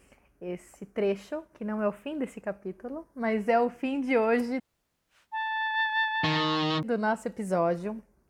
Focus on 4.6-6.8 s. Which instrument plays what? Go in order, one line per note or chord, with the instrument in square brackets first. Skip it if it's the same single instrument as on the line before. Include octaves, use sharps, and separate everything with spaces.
[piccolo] A5
[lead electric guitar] D#3